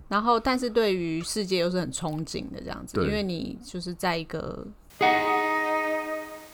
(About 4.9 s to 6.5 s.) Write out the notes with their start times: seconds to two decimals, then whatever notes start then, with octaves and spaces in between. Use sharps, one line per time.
5.01 D#4 G#4 F#5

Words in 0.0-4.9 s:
然后，但是对于世界又是很憧憬的这样子，因为你就是在一个